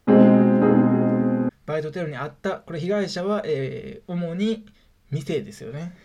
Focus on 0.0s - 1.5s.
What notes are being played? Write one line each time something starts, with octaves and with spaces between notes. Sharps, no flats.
B2 G#3 C4 D#4 G#4
B2 G#3 C4 D#4 G#4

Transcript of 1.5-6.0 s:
バイトテロにあったこれ被害者は、えー、主に店ですよね。